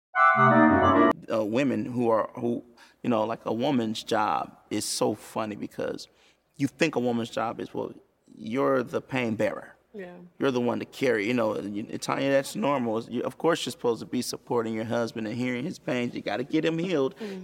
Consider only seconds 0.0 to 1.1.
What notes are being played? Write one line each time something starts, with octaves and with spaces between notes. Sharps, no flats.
E5 F#5 G5 C6 D6 E6
C3 A3 E5 F#5 D#6
A#3 D#4 D5
F#2 G#3 C4 C#4 F#4
A4 C#5 E5 B5 C6 D6
D4 E4 F4 A#4 E5